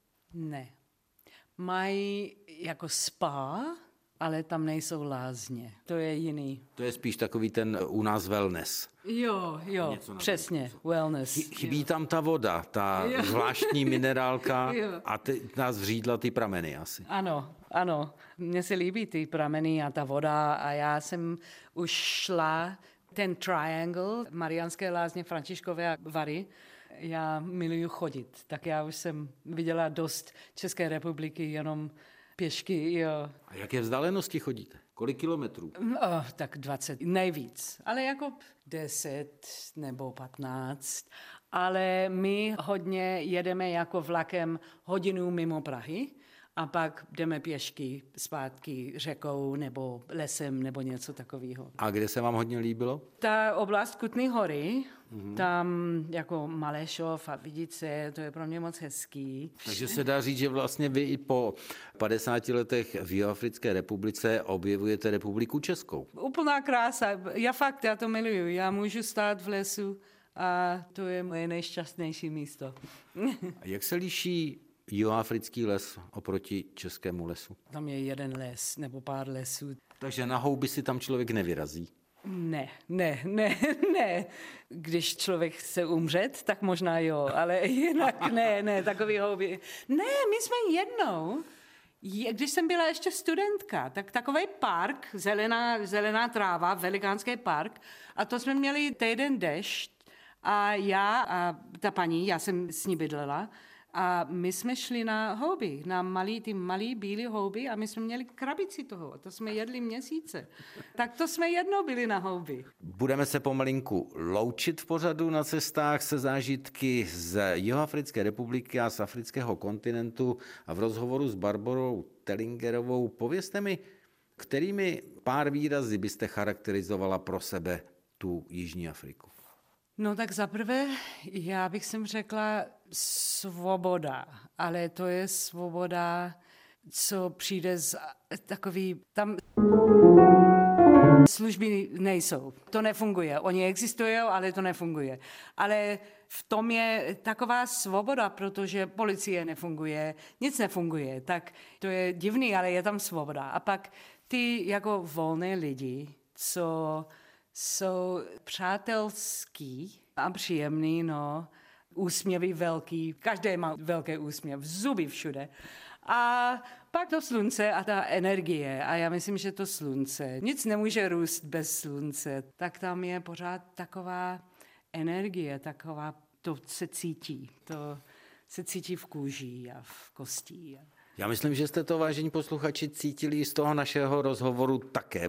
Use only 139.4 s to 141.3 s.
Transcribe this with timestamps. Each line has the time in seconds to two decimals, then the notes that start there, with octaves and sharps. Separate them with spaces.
139.57 G#3 G#4
139.72 A3 A4
139.87 G#3 G#4
140.02 F3 F4
140.17 F#3 F#4
140.78 F4
140.86 D4
140.94 C#4
141.03 D3 D4